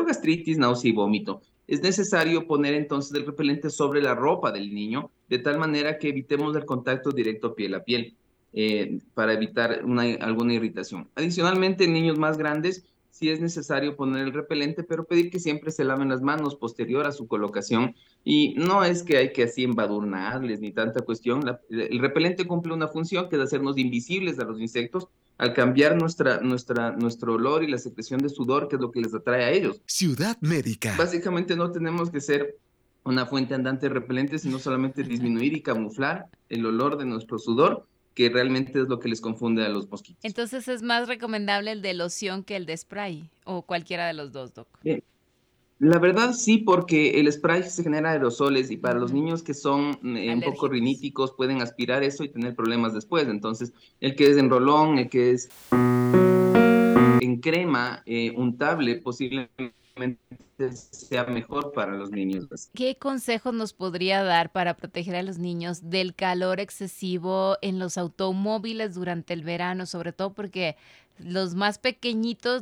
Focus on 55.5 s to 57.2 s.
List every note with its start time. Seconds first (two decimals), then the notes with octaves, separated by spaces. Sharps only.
55.72 B2
56.14 F#3
56.55 A#3
56.96 B2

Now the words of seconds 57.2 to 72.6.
en crema, eh, untable, posiblemente sea mejor para los niños. ¿Qué consejos nos podría dar para proteger a los niños del calor excesivo en los automóviles durante el verano, sobre todo porque los más pequeñitos